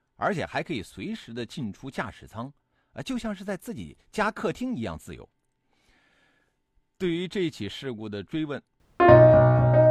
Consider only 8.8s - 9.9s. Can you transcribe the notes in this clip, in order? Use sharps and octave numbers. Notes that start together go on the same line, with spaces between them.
F4
B1 D#4
B1
B1
D#4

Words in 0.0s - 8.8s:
而且还可以随时的进出驾驶舱，啊，就像是在自己家客厅一样自由。对于这起事故的追问，